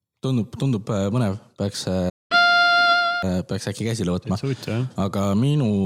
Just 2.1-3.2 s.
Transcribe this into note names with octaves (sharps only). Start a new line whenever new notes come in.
F5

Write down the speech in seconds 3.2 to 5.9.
peaks äkki käsile võtma. aga minu